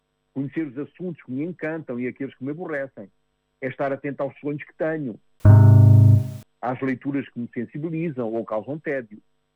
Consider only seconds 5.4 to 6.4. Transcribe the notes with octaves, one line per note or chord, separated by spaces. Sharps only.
G#2 C3